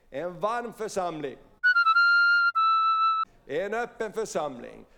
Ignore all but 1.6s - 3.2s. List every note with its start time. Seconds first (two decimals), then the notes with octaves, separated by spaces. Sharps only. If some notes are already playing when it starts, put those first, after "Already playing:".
1.64 F#6
1.75 F6
1.85 E6
1.95 F6
2.55 E6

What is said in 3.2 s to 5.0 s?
är en öppen församling.